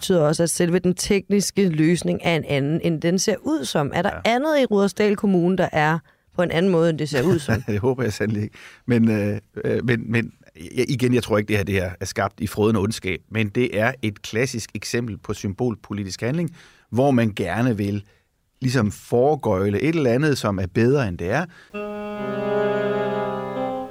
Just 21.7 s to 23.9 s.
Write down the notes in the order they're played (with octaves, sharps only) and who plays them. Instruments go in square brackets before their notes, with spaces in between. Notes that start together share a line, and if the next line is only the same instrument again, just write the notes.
[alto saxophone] G#3
[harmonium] C3 G3 G#4
[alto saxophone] C4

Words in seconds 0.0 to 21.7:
betyder også, at selve den tekniske løsning er en anden, end den ser ud som. Er der ja. andet i Rudersdal Kommune, der er på en anden måde, end det ser ud som? det håber jeg sandelig ikke. Men, øh, øh, men, men jeg, igen, jeg tror ikke, det her, det her er skabt i froden og ondskab, men det er et klassisk eksempel på symbolpolitisk handling, hvor man gerne vil ligesom foregøjle et eller andet, som er bedre, end det er,